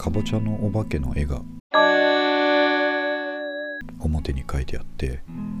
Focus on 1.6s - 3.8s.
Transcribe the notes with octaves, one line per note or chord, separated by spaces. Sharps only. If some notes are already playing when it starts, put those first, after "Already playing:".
D4 F#4 D5 D#5 A5 D6 G#6